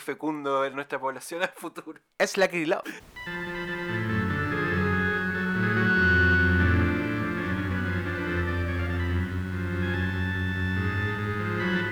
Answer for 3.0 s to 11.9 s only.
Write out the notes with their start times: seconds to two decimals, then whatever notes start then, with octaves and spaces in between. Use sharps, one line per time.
3.16 B5
3.26 F3 A5
3.40 A5
3.47 F3
3.54 B5
3.67 F3 A5
3.79 B5
3.89 A2 A5
4.09 F#2 A4
4.30 D3 A4
4.51 F3 G#4
4.65 A4
4.72 F#2
4.77 G#4
4.92 F#3
5.14 F#3
5.34 F#3 A4
5.55 A2
5.63 G#4
5.76 F#3 F#4
5.97 F2
6.18 F#3
6.38 F2
6.60 A2 D4
6.81 F3
7.01 A2
7.22 F3
7.37 C#4
7.43 F#2 D4
7.58 C#4
7.64 F#2
7.71 B3
7.85 F3 C#4
8.05 F3 D4
8.17 B4
8.26 F2 A4
8.47 F2 D5
8.68 F2 C#5
8.79 F5
8.89 F2 A5
9.00 B5
9.09 F#2
9.31 F#2
9.52 F3
9.72 F#2
9.82 G#5
9.94 F#2 A5
10.14 F#2
10.35 F#2
10.56 F#2
10.76 G#2
10.97 G#2
11.18 G#2
11.40 F3
11.60 F#3 B5
11.75 A5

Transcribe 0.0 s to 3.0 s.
fecundo en nuestra población al futuro. Es Lacrilove.